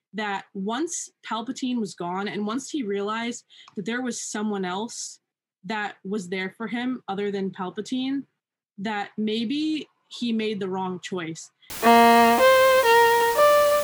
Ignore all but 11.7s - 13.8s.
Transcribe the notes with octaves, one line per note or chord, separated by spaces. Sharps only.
A#3
C5
A#4
D5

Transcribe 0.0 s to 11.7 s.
that once Palpatine was gone and once he realized that there was someone else that was there for him other than Palpatine, that maybe he made the wrong choice.